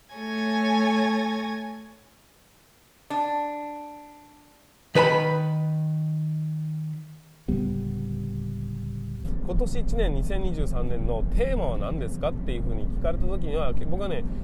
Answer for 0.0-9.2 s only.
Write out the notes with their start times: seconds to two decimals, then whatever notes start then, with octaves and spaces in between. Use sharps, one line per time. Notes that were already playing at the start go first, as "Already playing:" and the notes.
0.14 A3 A4 C#5 G#5 G#6 A#6
3.10 D4
4.95 D#3 B4 G#5 B5
7.48 D1 C#2 G3 B3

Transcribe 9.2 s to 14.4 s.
今年1年2023年のテーマは何ですかっていうふうに聞かれた時には僕はね